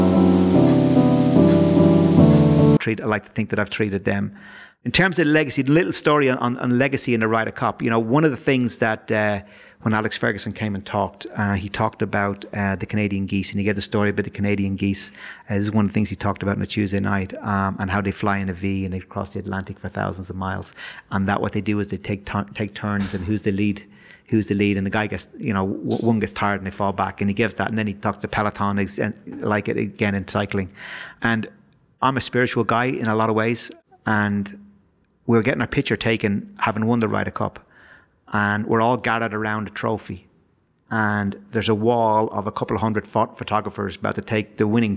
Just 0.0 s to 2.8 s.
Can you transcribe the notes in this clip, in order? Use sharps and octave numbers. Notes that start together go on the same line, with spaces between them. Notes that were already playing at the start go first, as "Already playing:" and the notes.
Already playing: F#2 F#3 C4 E4
F#2 F#3 C4 E4
C3 E3 B3 D4
C3 E3 B3 D4
F#2 E3 G3 D4
F#2 E3 G3 D4
E2 D3 A3
D3 A3